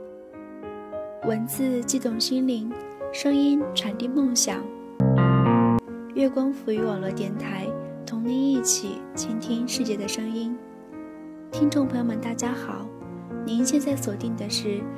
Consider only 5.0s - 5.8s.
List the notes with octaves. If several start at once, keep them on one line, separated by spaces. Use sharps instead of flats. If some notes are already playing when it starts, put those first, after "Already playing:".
Already playing: C2
F3
A#2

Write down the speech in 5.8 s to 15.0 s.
月光抚育网络电台，同您一起倾听世界的声音。听众朋友们，大家好，您现在锁定的是